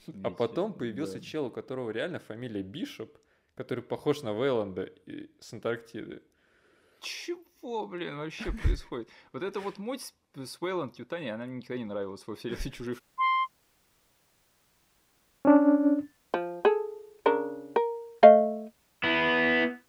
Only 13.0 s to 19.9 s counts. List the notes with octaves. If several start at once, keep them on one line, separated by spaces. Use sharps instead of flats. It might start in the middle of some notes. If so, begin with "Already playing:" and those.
C6
C#4 D4
F3
G#4 A4
C#3 D4 A#4
A#4
A3 D#5 F5
B3 E4